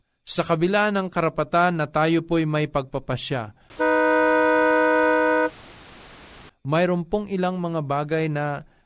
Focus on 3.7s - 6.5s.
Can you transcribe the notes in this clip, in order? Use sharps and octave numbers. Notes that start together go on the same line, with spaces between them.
D#4 B4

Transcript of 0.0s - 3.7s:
sa kabila ng karapatan na tayo po'y may pagpapasya,